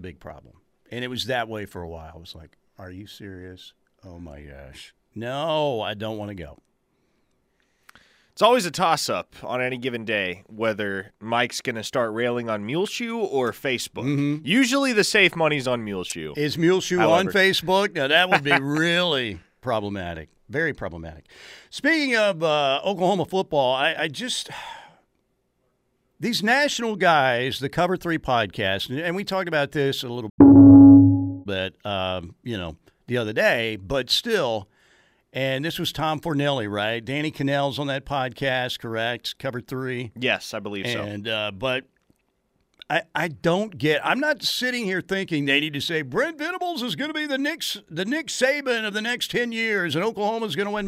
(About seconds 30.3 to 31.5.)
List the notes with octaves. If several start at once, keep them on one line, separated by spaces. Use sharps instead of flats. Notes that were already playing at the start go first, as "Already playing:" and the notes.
G#2 C#4
C#4
G#2